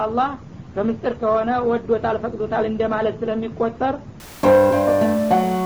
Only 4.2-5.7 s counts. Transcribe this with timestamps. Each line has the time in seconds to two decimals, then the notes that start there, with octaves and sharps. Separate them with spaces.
4.43 G2 C5
4.72 G2
4.87 D5
5.01 A3
5.31 F#3 F#5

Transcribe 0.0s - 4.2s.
አላህ በምስጥር ከሆነ ወዶታል ፈቅዶታል እንደማለት ስለሚቆጠር